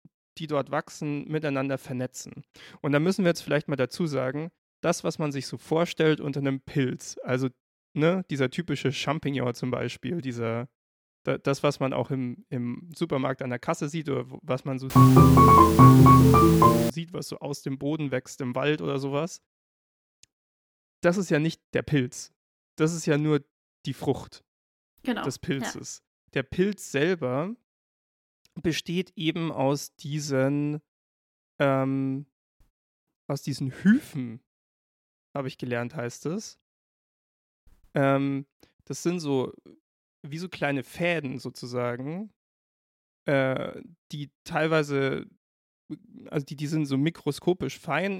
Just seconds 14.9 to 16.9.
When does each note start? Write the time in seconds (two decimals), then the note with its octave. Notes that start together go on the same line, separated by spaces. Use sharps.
14.95 C3 C#6
15.16 E2 D6
15.37 A3 C#6
15.48 C#6
15.58 E3 C6
15.79 C3 C#6
15.99 E2
16.06 C#6
16.20 A3
16.34 D6
16.41 E3
16.62 A#2 C6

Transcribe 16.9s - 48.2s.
sieht, was so aus dem Boden wächst im Wald oder sowas, das ist ja nicht der Pilz. Das ist ja nur die Frucht genau, des Pilzes. Ja. Der Pilz selber besteht eben aus diesen, ähm, aus diesen Hyphen, habe ich gelernt, heißt es. Ähm, das sind so wie so kleine Fäden sozusagen, äh, die teilweise, also die, die sind so mikroskopisch fein.